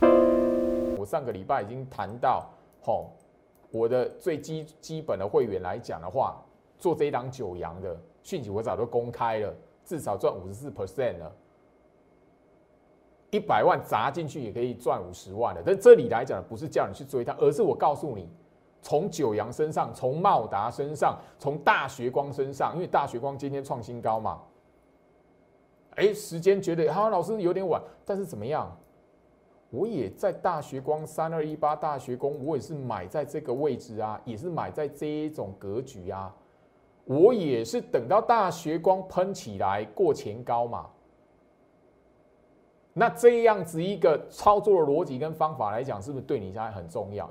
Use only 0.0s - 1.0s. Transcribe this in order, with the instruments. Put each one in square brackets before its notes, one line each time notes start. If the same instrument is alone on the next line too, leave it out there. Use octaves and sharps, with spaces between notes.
[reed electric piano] B3 E4 F4 C5 D5 D#5